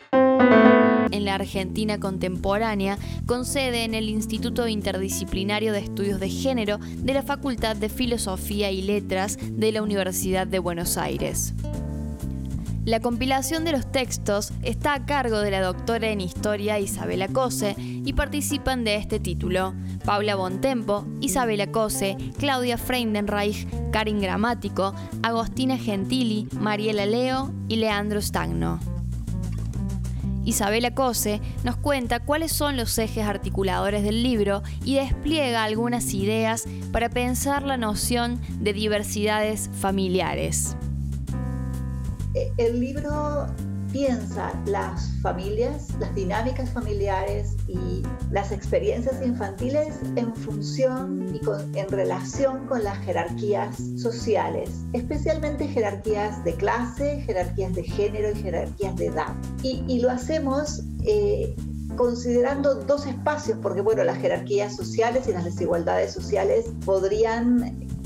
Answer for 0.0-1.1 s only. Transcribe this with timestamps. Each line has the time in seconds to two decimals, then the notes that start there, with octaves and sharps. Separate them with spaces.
0.13 C4
0.40 B3
0.51 A3
0.65 B3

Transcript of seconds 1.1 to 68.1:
en la Argentina Contemporánea, con sede en el Instituto Interdisciplinario de Estudios de Género de la Facultad de Filosofía y Letras de la Universidad de Buenos Aires. La compilación de los textos está a cargo de la doctora en Historia Isabela Cose y participan de este título Paula Bontempo, Isabela Cose, Claudia Freindenreich, Karin Gramático, Agostina Gentili, Mariela Leo y Leandro Stagno. Isabela Cose nos cuenta cuáles son los ejes articuladores del libro y despliega algunas ideas para pensar la noción de diversidades familiares. Eh, el libro piensa las familias, las dinámicas familiares y las experiencias infantiles en función y en relación con las jerarquías sociales, especialmente jerarquías de clase, jerarquías de género y jerarquías de edad. Y, lo hacemos eh, considerando dos espacios, porque bueno, las jerarquías sociales y las desigualdades sociales podrían